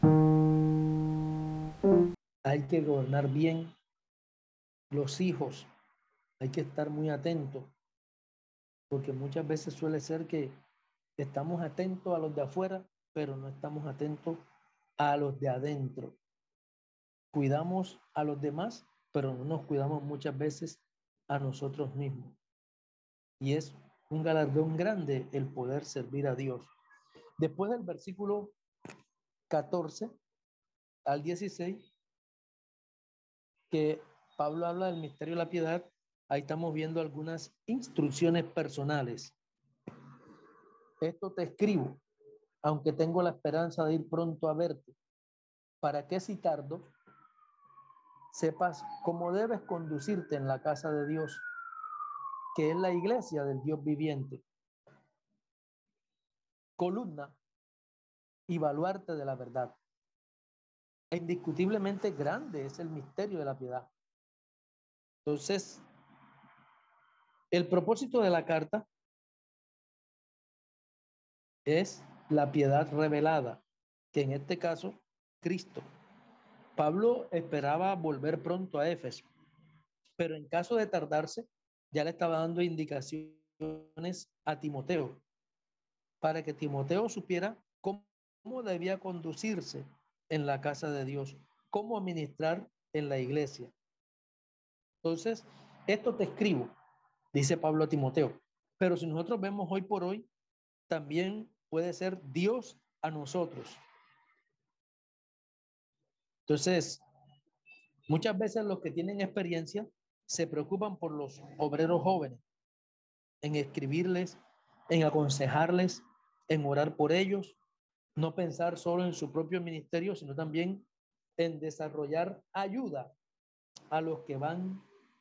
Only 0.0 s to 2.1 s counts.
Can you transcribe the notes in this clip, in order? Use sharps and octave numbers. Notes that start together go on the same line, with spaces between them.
D#3
G3
F3